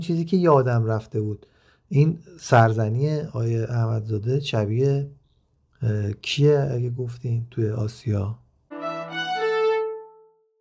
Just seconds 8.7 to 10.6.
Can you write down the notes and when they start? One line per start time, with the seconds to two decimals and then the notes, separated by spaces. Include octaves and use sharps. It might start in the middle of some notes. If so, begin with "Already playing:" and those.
Already playing: E3 D4
8.82 E5
9.12 F#5
9.39 A4